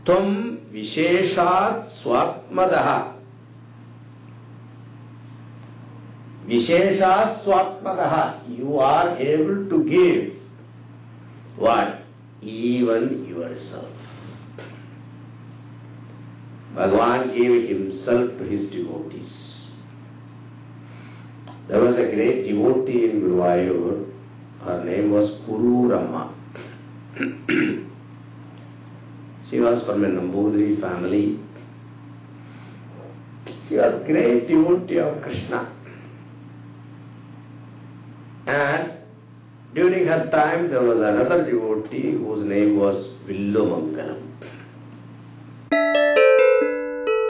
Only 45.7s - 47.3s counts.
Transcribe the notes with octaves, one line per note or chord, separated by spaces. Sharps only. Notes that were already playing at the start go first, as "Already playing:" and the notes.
D4 E5
D5
A4 C5
B4
D4
A4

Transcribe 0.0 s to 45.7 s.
tvam visheshat swatmadaha. Visheshat swatmadaha. You are able to give what? Even yourself. Bhagavan gave himself to his devotees. There was a great devotee in Guruvayur. Her name was Kururama. she was from a Nambudri family. She was great devotee of Krishna. And during her time there was another devotee whose name was Vilwamangalam.